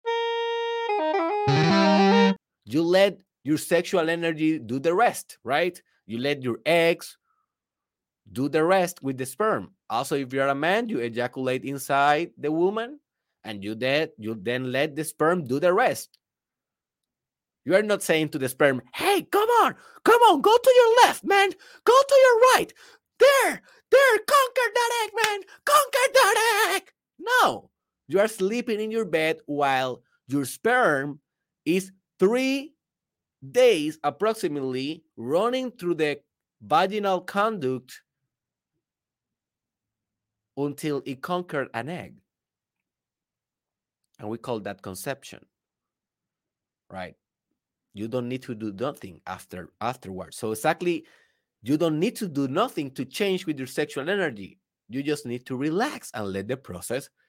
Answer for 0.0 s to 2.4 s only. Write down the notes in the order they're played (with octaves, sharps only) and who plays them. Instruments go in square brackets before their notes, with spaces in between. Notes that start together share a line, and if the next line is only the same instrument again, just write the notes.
[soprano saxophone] A#4
G#4
D#4
G4
E4
G#4
[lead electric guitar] C#3
[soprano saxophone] G4
[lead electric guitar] D#3
E3
[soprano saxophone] G4
[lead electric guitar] G3 [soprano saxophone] E4
[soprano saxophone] D#4
G4
A#4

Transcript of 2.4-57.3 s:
You let your sexual energy do the rest, right? You let your eggs do the rest with the sperm. Also, if you're a man, you ejaculate inside the woman and you then you then let the sperm do the rest. You are not saying to the sperm, hey, come on, come on, go to your left, man, go to your right, there, there, conquer that egg, man, conquer that egg. No, you are sleeping in your bed while your sperm is three days approximately running through the vaginal conduct until it conquered an egg. And we call that conception. Right? You don't need to do nothing after afterwards. So exactly you don't need to do nothing to change with your sexual energy. You just need to relax and let the process